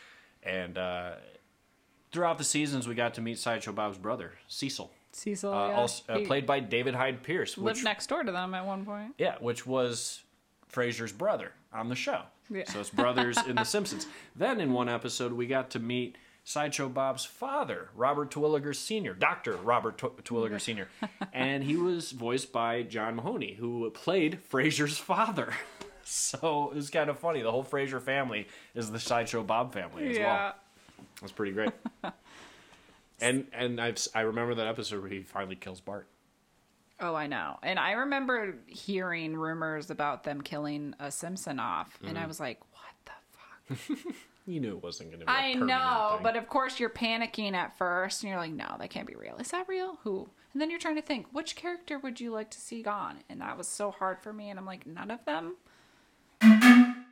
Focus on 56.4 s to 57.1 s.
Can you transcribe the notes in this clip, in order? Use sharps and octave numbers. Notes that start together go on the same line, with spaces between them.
A3
B3